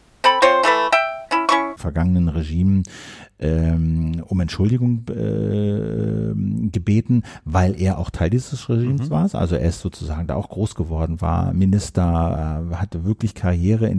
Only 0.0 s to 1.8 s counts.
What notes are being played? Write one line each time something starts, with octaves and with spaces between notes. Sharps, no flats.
C4 A4 B5
C4 F4 C5 C#5
E3 A3 A4 B4
E5 G5
C#4 E4
C#4 E4 C#6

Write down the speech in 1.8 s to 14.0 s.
vergangenen Regimen ähm, um Entschuldigung äh, gebeten, weil er auch Teil dieses Regimes war. Also er ist sozusagen da auch groß geworden, war Minister, äh, hatte wirklich Karriere in